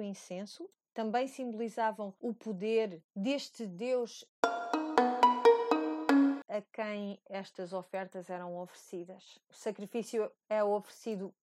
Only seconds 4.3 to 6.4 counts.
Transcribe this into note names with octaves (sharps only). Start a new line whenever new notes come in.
F5
D#4
B3
B5
A#4
D#4
C#4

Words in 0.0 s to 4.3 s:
incenso também simbolizavam o poder deste Deus